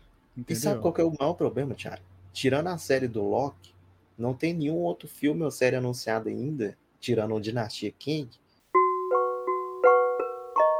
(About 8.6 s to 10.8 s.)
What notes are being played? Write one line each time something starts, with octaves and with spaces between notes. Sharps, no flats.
F#4
B4 F#5 C#6
F#4
B4 F#5 C#6
A#4
D#5 A#5 C#6